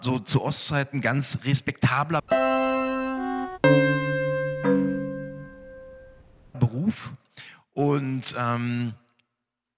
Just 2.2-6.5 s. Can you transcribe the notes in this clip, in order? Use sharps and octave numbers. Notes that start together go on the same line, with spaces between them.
C4 C5 E5 E6
F#4
D3 C#4 C5
G3 C#4 B4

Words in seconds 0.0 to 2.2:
so zu Ostzeiten ganz respektabler